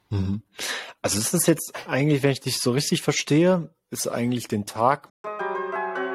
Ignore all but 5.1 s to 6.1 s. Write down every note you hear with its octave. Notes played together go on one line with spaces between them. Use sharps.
G#3 D#5
F#3 G3 G5
C5
E5 F#5 G#5
C4 F#4 C#5 F#5